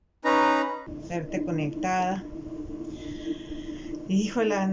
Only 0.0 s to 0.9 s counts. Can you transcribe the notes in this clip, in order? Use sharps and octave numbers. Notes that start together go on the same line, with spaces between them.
C#4 D#4 B4 A#5